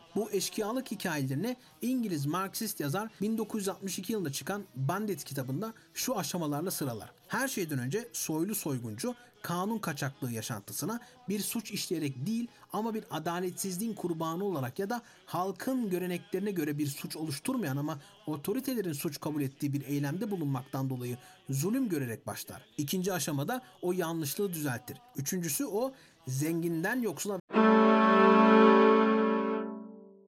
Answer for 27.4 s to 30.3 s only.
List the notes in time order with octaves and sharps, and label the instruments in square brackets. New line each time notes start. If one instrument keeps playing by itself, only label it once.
[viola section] G3 A3 C#4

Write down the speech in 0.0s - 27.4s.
Bu eşkıyalık hikayelerini İngiliz Marksist yazar 1962 yılında çıkan Bandit kitabında şu aşamalarla sıralar. Her şeyden önce soylu soyguncu kanun kaçaklığı yaşantısına bir suç işleyerek değil ama bir adaletsizliğin kurbanı olarak ya da halkın göreneklerine göre bir suç oluşturmayan ama otoritelerin suç kabul ettiği bir eylemde bulunmaktan dolayı zulüm görerek başlar. İkinci aşamada o yanlışlığı düzeltir. Üçüncüsü o zenginden yoksula